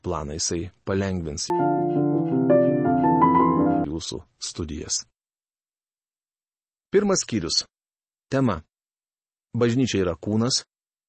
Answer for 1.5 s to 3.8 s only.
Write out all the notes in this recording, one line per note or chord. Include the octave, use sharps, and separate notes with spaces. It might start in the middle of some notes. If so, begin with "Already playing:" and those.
Already playing: F3 A5
D3 F5
F3
D3
E3
C3
F3 D5
D3
F2 F5
E3 A5
F2 B5
B5
E3 C6
G2
F5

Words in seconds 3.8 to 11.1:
jūsų studijas. Pirmas skyrius. Tema. Bažnyčia yra kūnas.